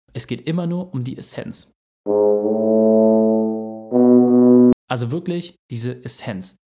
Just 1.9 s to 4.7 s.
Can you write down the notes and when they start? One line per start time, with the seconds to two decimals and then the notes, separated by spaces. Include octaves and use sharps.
2.07 G#2
2.44 A2
3.92 B2
4.29 B2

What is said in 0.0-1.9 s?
Es geht immer nur um die Essenz.